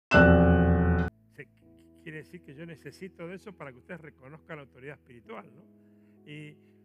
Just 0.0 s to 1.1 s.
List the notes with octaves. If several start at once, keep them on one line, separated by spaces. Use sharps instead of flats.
E1 F2 D5 E6 F#6 E7